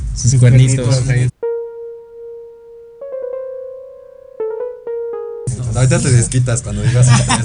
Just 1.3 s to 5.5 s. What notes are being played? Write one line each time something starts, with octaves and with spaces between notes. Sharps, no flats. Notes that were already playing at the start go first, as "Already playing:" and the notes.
A#4
C#5
C5
B4
C5
A4
A#4
B4
A#4
G#4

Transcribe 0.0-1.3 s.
Sus cuernitos.